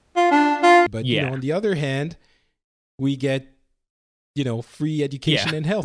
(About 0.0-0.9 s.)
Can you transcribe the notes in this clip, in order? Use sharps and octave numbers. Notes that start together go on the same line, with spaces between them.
F4
D4
F4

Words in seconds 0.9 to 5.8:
But you know, on the other hand, we get you know free education Yeah, and health.